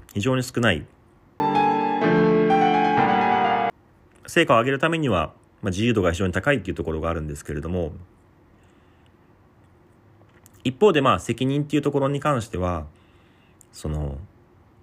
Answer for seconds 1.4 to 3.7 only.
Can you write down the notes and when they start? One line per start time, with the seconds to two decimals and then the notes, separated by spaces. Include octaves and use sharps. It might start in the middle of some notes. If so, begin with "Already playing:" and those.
Already playing: D3 G3 A#3 A5
1.55 G#5
2.01 D3 F3 A3
2.50 G5
2.61 F#5
2.74 G#5
2.85 G#5
2.97 C2 A#2 G3 A#3 G5
3.08 F#5
3.21 G#5
3.32 F#5
3.44 F5